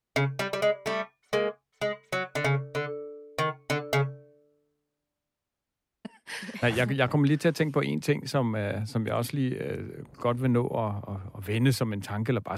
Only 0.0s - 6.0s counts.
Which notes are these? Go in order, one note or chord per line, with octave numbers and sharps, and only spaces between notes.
C#3
G3
G3
G#3
G3 A3
G#3 A#3
G#3
F#3
D3
C#3
D3
D#3
D3
C#3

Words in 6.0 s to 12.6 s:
Nej jeg, jeg kommer lige til at tænke på en ting, som, uh, som jeg også lige uh, godt vil nå at, at, at vende som en tanke, eller bare